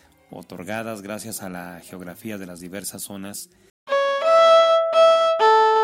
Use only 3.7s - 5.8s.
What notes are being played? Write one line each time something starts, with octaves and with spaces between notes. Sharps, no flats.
C#5
E5
E5
A4